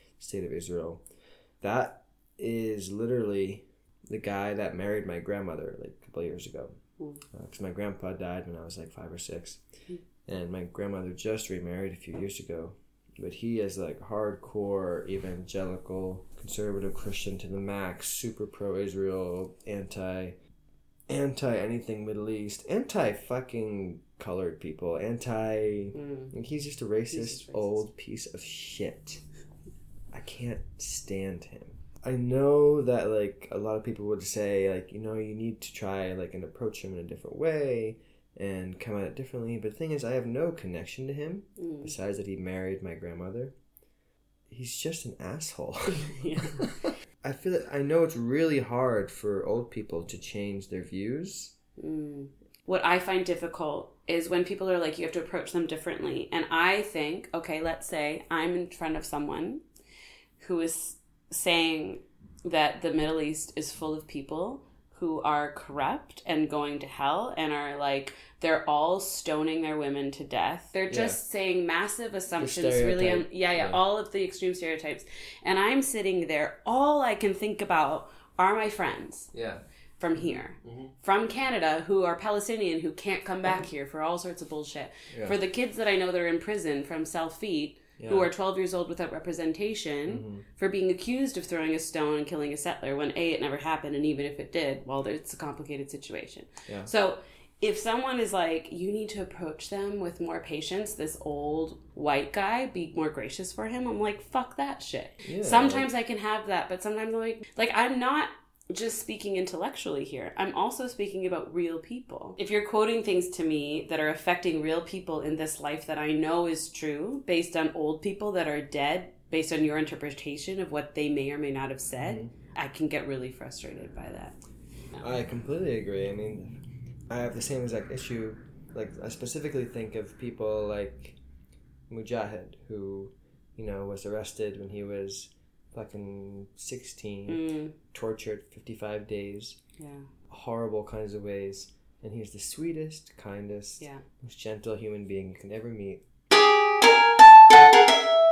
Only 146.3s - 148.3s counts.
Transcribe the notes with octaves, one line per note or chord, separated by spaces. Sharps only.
G4 G#4 D6
A#4 G#5
A5
A4 F#5
G#4 A#4 F#5
E5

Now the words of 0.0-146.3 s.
state of Israel, that is literally the guy that married my grandmother like a couple of years ago. Hmm. Uh, because my grandpa died when I was like five or six, hmm. and my grandmother just remarried a few years ago. But he is like hardcore evangelical conservative Christian to the max, super pro Israel, anti anti anything Middle East, anti fucking colored people, anti. Hmm. Like he's just a racist, just racist. old piece of shit. I can't stand him. I know that like a lot of people would say like you know you need to try like and approach him in a different way and come at it differently. But the thing is, I have no connection to him mm. besides that he married my grandmother. He's just an asshole. I feel that I know it's really hard for old people to change their views. Mm. what I find difficult is when people are like, you have to approach them differently. And I think, okay, let's say I'm in front of someone who is saying that the Middle East is full of people who are corrupt and going to hell and are like, they're all stoning their women to death. They're just saying massive assumptions, really. Um, yeah, yeah, Yeah. all of the extreme stereotypes. And I'm sitting there, all I can think about are my friends Yeah. from here, Mm-hmm. from Canada, who are Palestinian, who can't come back here for all sorts of bullshit. For the kids that I know that are in prison from South Feet, who Mm-hmm. are 12 years old without representation, for being accused of throwing a stone and killing a settler when A, it never happened, and even if it did, well, it's a complicated situation. Yeah. So if someone is like, you need to approach them with more patience, this old white guy, be more gracious for him, I'm like, fuck that shit. Yeah, sometimes I can have that, but sometimes I'm like, like, I'm not just speaking intellectually here. I'm also speaking about real people. If you're quoting things to me that are affecting real people in this life that I know is true, based on old people that are dead, based on your interpretation of what they may or may not have said, mm-hmm. I can get really frustrated by that. I completely agree. I mean, I have the same exact issue. Like, I specifically think of people like Mujahid, who, you know, was arrested when he was fucking 16, Mm, tortured 55 days, yeah, horrible kinds of ways. And he's the sweetest, kindest, yeah. most gentle human being you can ever meet.